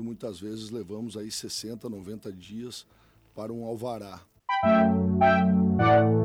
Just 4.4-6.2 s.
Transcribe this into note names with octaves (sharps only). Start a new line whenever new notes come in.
G5 B5
F#2 F#3 A3 E5 G5
E5 G5
A2 E3 A3 D5 F#5